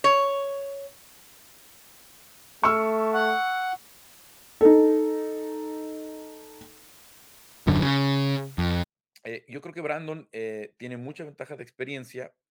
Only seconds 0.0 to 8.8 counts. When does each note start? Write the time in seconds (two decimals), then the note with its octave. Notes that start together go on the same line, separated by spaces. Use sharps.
0.04 C#5
2.63 A3 C#6 E6 F6
3.14 F#5
4.61 D#4 A4
7.67 D#1 F#2 D3
7.82 C#3
8.58 F2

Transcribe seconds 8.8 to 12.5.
yo creo que Brandon tiene mucha ventaja de experiencia,